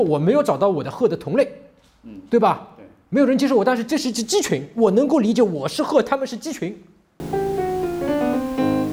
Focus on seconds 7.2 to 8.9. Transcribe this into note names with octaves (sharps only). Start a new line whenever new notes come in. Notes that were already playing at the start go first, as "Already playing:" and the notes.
Already playing: D2 C#3 E3
G4
F#4
F4
C#4
D4
B3
C4
G#2 D#3 C4